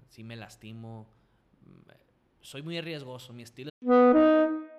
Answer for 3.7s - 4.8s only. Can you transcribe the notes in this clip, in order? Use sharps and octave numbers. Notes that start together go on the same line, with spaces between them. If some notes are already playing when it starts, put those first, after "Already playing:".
B3
D#4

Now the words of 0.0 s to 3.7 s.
sí me lastimo. Mm, soy muy riesgoso, mi estilo